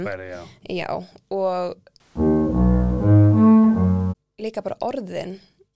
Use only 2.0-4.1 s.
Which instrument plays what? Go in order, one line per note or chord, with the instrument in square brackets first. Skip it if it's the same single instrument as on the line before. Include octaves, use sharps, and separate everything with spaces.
[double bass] D#2
B1
G#2
A3
F#2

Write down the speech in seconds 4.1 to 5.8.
líka bara orðin,